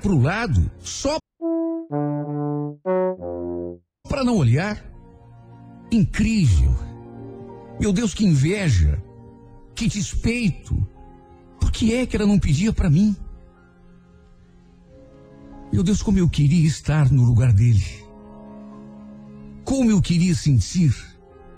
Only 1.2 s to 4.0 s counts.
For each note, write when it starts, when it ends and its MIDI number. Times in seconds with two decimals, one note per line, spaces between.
1.41 1.80 64
1.90 2.23 50
2.24 2.68 50
2.86 3.09 54
3.19 3.69 41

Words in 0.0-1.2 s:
para o lado, só